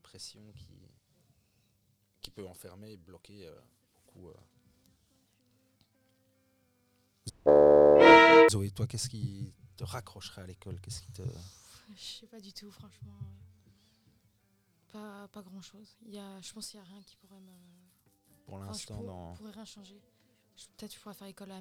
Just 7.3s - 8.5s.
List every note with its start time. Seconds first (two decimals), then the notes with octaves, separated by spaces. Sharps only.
7.47 D2
8.01 E4 A#4